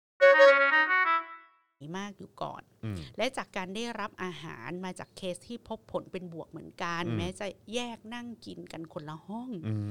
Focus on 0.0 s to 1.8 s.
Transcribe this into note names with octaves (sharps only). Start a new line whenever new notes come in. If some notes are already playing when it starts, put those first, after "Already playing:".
F#4 C#5
D#4
C#5
C#4
C#4
D#4
F#4
E4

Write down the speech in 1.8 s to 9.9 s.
มากอยู่ก่อนอืมและจากการได้รับอาหารมาจากเคสที่พบผลเป็นบวกเหมือนกันอืมแม้จะแยกนั่งกินกันคนละห้องอื